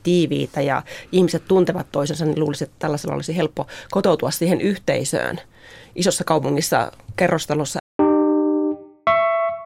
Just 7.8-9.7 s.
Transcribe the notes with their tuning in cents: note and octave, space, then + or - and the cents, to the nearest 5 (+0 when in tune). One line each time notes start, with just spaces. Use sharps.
D#4 -45 G4 +0
E5 +20 C#6 +0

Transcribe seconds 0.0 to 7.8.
tiiviitä ja ihmiset tuntevat toisensa, niin luulisin, että tällaisella olisi helppo kotoutua siihen yhteisöön. Isossa kaupungissa kerrostalossa